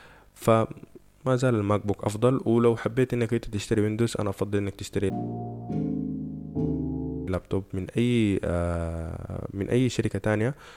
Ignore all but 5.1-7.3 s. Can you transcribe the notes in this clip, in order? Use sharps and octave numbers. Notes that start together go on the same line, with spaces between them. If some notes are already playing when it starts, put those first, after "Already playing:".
Already playing: A#1 A#2 G3 D4 G4
D#2 D3 G#3 C4
D2 C3 D#3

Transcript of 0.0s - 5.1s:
ف ما زال ال MacBook أفضل ولو حبيت إنك أنت تشتري Windows أنا أفضل إنك تشتري